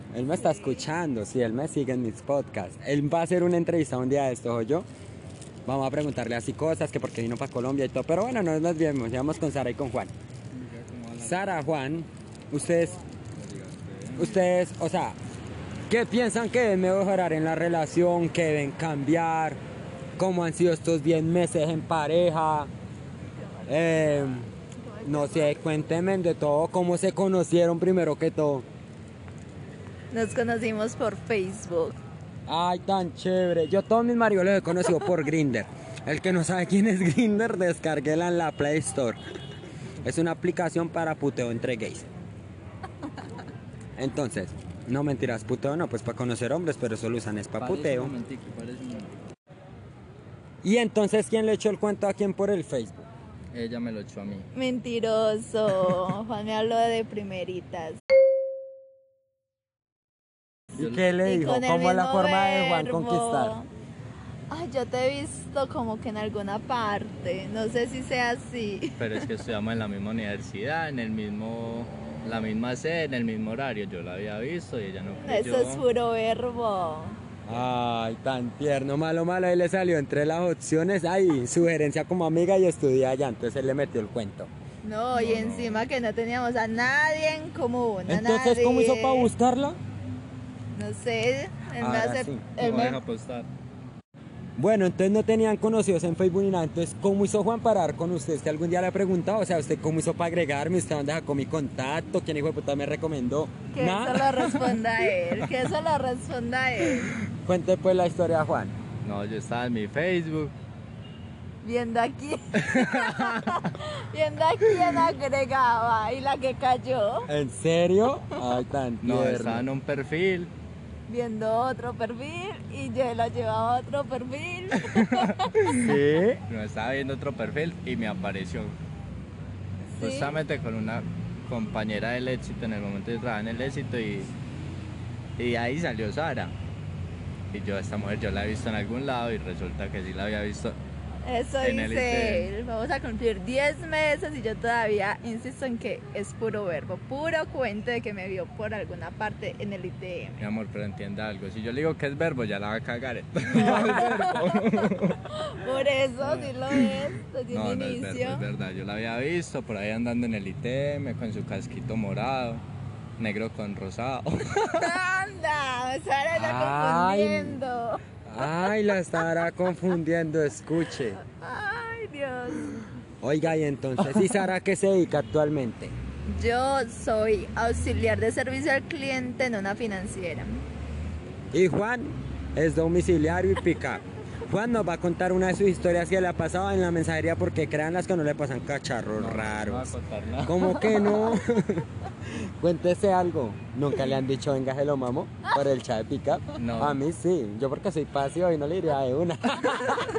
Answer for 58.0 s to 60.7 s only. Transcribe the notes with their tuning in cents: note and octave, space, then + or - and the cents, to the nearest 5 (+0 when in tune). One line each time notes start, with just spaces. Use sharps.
C5 +35